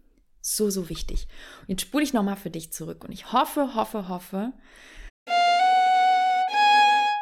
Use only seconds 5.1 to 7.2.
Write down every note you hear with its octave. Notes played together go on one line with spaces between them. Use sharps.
F5
F#5
G#5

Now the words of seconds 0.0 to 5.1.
So, so wichtig. Und jetzt spule ich nochmal für dich zurück und ich hoffe, hoffe, hoffe,